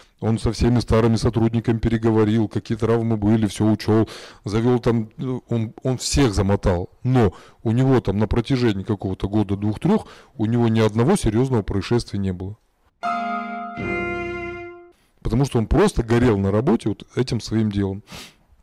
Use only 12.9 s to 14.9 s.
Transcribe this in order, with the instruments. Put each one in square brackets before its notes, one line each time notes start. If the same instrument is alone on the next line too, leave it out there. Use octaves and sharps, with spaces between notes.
[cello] G#3 A#3 [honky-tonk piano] F5 D#6 E6
[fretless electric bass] F#1 B1 G2 [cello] F4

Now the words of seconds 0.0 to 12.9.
он со всеми старыми сотрудниками переговорил, какие травмы были, все учел, завел там, он, он всех замотал. Но у него там на протяжении какого-то года, двух-трех, у него ни одного серьезного происшествия не было.